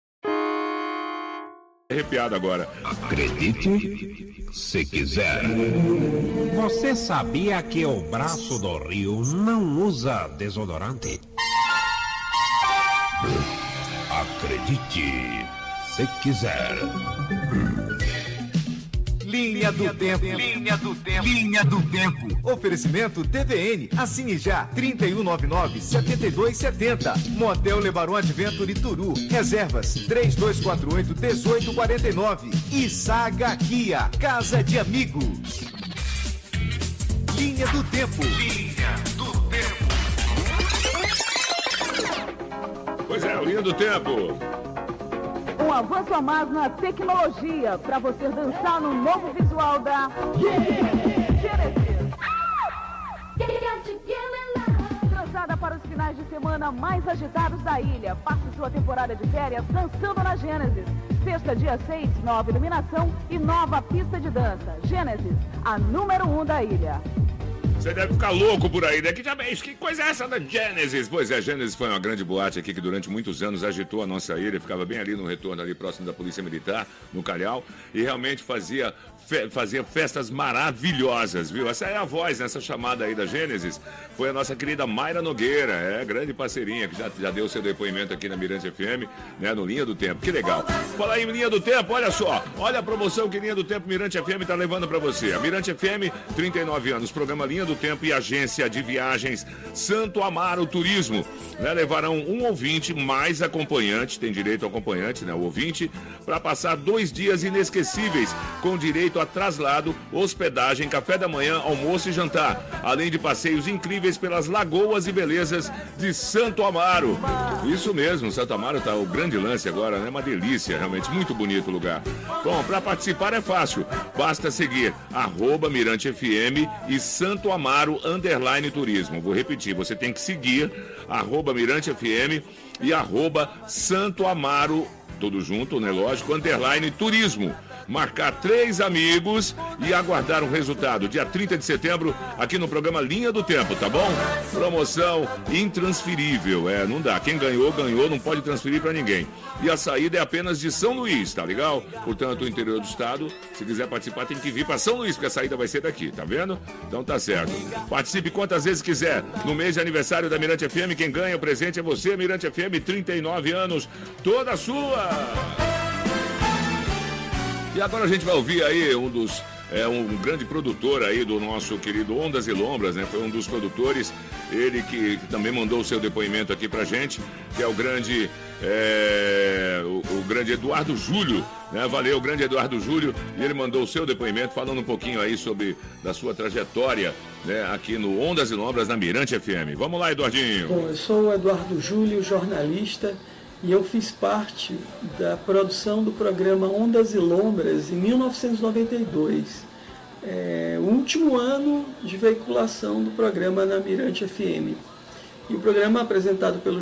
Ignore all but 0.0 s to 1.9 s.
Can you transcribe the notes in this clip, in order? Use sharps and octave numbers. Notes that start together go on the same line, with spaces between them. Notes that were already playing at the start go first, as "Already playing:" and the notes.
D#4 F4 F#4 G#4